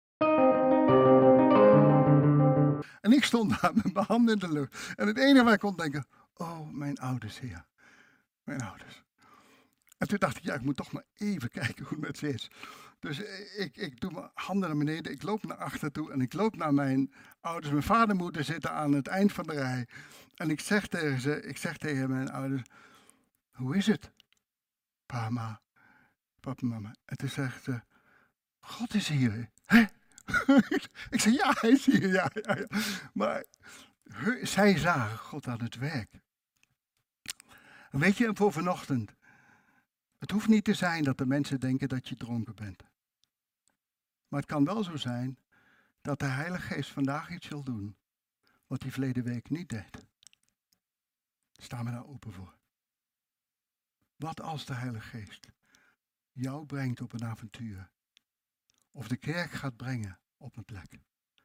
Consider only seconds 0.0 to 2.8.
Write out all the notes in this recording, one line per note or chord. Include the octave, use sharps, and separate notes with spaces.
D#4 D#5
C4
C4
D#4
C3 D5
C4
C4
D#4
D5
G#3 C5
D3
C4
D3
D3
C4
D3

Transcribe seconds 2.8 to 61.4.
En ik stond daar met mijn handen in de lucht. En het enige waar ik kon denken, oh, mijn ouders, heer. Mijn ouders. En toen dacht ik, ja, ik moet toch maar even kijken hoe het ze is. Dus ik, ik doe mijn handen naar beneden, ik loop naar achter toe en ik loop naar mijn ouders. Mijn vader en moeder zitten aan het eind van de rij. En ik zeg tegen ze, ik zeg tegen mijn ouders, hoe is het? Pa, papa mama. En toen zegt ze, God is hier. Hè? ik zei, ja, hij is hier. Ja, ja, ja. Maar zij zagen God aan het werk. Weet je, voor vanochtend. Het hoeft niet te zijn dat de mensen denken dat je dronken bent. Maar het kan wel zo zijn dat de Heilige Geest vandaag iets wil doen. Wat hij verleden week niet deed. Staan we daar open voor. Wat als de Heilige Geest jou brengt op een avontuur. Of de kerk gaat brengen op een plek